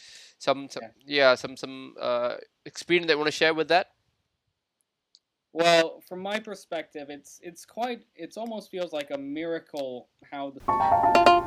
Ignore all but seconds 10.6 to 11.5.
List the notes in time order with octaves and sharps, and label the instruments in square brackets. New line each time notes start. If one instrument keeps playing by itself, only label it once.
[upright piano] A5 C#6
G5 A#5
F5 A5
F5 A5
[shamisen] F4
F4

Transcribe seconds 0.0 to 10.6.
some, some yeah. some some uh, experience that you want to share with that. Well, from my perspective, it's it's quite it's almost feels like a miracle how the